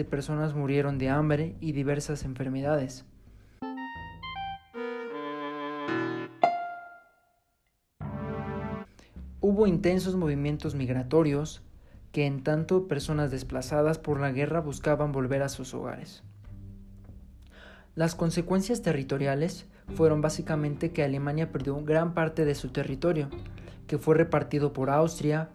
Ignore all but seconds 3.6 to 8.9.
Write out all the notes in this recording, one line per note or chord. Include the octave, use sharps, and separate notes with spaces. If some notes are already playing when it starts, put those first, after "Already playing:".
C4 A4
A#5
G#1 E2
C6
G5
B3 A#4
D3
B2 E3
F5
G1 C#2 G3 A3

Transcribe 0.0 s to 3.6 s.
de personas murieron de hambre y diversas enfermedades.